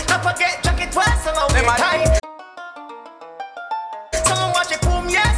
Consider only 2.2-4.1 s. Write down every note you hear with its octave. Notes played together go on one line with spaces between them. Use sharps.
D#4
F#4
F4
D4
A#3
E4
E3
G5
F5
A5
G#3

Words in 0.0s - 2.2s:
Not forget jacket well some of them tight.